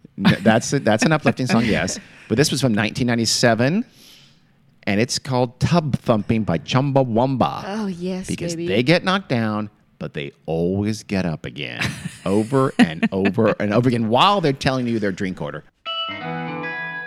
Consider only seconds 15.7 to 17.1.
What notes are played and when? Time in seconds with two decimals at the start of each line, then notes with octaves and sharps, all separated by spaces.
15.87 E5 F#7
16.09 G2 D#4 C7
16.21 E3 B3 F#5
16.48 D3
16.63 B4 G#6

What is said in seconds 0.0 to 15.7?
N- that's a, that's an uplifting song, yes. But this was from 1997, and it's called "Tub Thumping" by Chumbawamba. Oh yes, because baby. they get knocked down, but they always get up again, over and over and over again, while they're telling you their drink order.